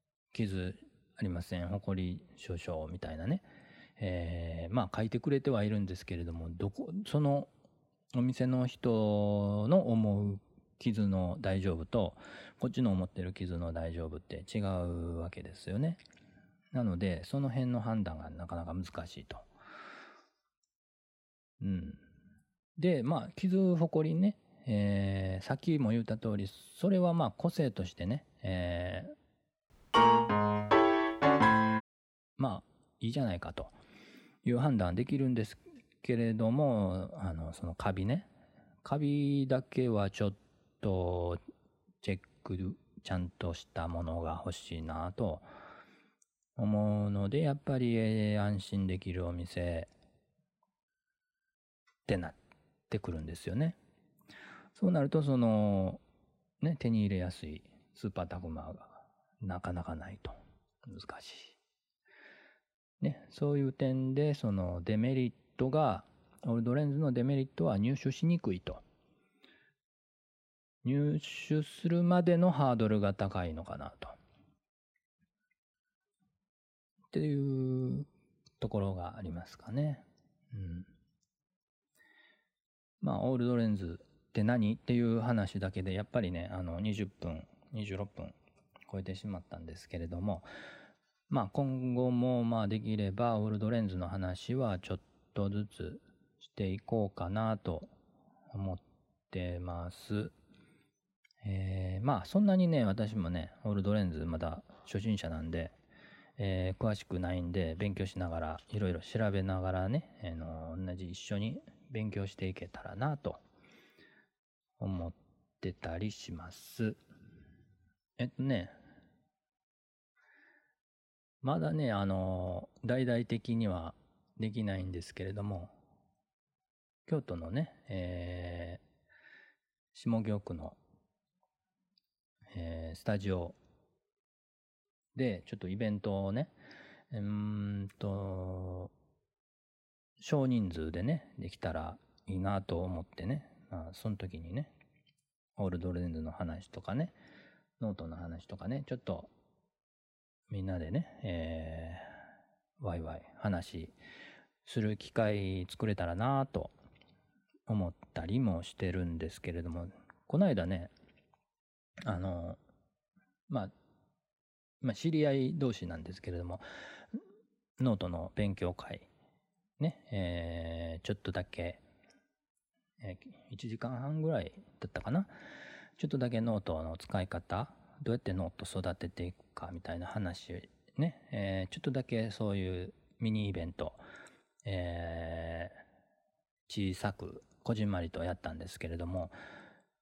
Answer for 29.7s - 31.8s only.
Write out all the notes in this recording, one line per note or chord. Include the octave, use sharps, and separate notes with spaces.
A#2 A3 A#4 A#5 C#6 F#7
G#2
E4 G4 A4 C#5
D3 C#4 D4 F#4
A2 C5 B5 G#6